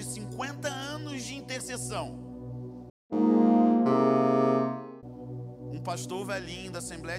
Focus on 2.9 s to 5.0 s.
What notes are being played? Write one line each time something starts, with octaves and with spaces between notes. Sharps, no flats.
G#2 F3 G#3 A#3
C3 A#3 D#4 G#4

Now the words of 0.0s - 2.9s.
50 anos de intercessão.